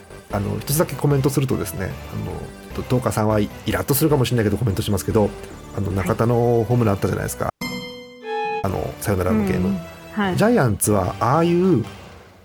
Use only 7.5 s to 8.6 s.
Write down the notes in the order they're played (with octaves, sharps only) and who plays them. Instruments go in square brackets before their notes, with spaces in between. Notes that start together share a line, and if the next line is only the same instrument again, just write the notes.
[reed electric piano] B3 [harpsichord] C6
[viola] A4 G#5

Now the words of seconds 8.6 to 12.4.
あのサヨナラのゲーム、うんはい。ジャイアンツはああいう